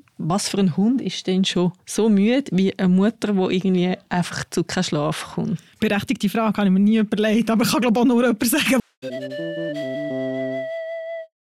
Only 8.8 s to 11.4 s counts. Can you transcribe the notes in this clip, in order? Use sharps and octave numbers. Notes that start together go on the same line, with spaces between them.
C3 C5
B2 E5
C3 D5
D5
E3
E3
D3
E5
C3
D3
C3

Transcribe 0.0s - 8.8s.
was für ein Hund ist denn schon so müde wie eine Mutter, die irgendwie einfach zu keinem Schlaf kommt? Berechtigte Frage, habe ich mir nie überlegt, aber ich kann glaube auch nur jemand sagen,